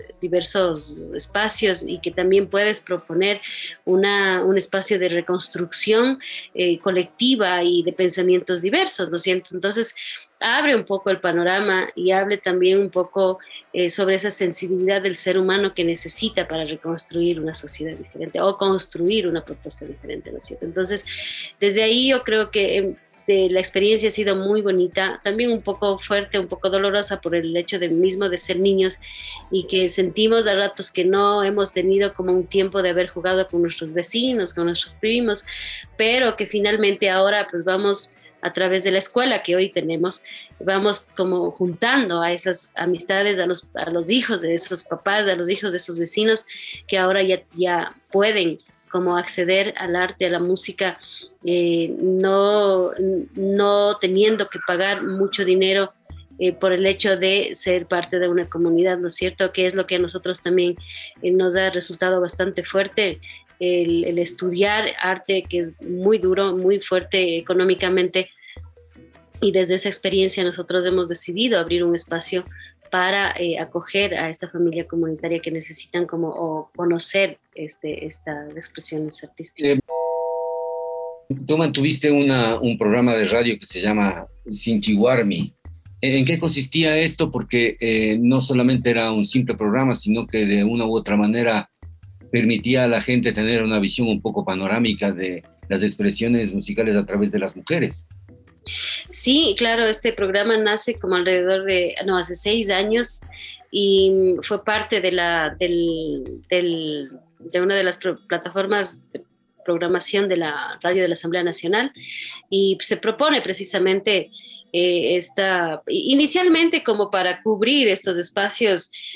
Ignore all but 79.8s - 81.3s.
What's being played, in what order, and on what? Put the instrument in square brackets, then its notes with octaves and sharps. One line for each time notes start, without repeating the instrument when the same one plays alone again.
[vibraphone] B4 E5 G5 A#5